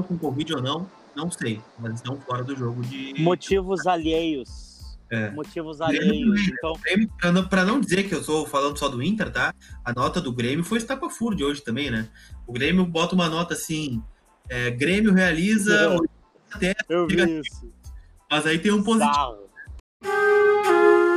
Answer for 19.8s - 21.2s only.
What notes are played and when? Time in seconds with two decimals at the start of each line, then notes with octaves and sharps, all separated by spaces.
20.04 G4 G#4
20.64 G4
20.69 F4